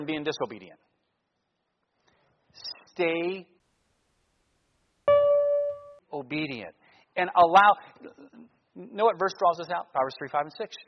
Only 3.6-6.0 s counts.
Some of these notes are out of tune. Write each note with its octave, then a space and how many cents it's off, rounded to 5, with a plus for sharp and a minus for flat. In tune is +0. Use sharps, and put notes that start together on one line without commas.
D5 -30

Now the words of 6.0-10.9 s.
obedient. And allow, know what verse draws us out? Proverbs 3, 5, and 6.